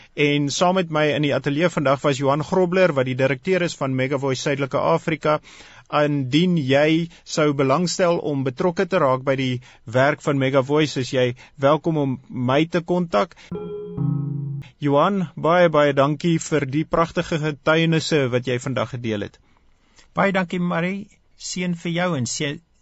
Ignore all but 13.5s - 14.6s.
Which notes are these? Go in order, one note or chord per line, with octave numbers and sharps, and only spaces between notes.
F3 G#4
C#3 E3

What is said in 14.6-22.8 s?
Johan, baie baie dankie vir die pragtige getuienisse wat jy vandag gedeel het. Baie dankie Marie, seën vir jou en seën